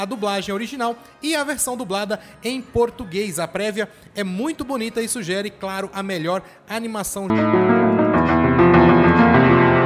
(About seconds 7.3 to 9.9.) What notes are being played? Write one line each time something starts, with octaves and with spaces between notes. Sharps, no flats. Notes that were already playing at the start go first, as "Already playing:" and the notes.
Already playing: A2
D#4
F#3
A#3
A2
D#4
E2
E2
C3
F3
E2
E2
F2
A#3
C3
F3